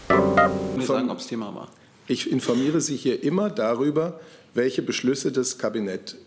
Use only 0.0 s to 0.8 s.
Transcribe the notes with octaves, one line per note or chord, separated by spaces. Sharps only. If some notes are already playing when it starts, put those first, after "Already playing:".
F#2 D3 G3 C4 D5 E5
D#5 F5